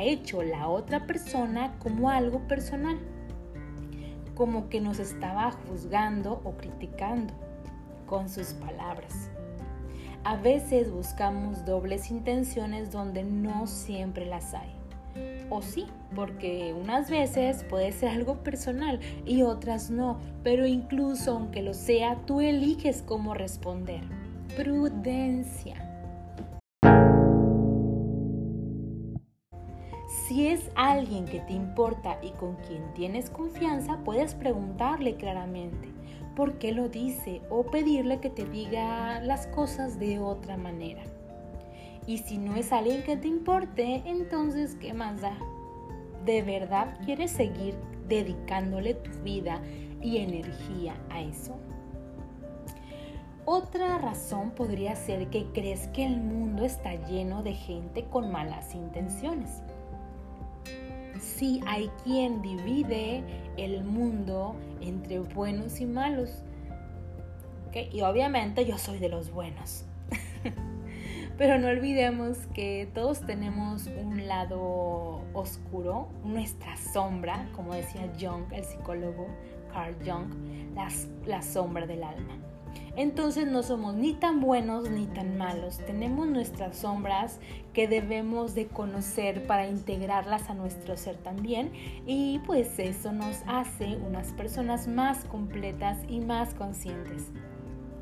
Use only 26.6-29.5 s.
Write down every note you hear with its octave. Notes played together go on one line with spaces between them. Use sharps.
A1 A2 C#3 A#4 G5 G#5